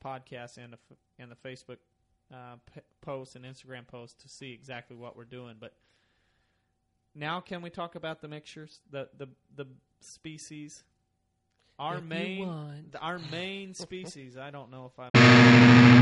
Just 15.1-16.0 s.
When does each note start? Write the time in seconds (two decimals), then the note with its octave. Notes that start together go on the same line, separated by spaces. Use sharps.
15.15 B2 A#3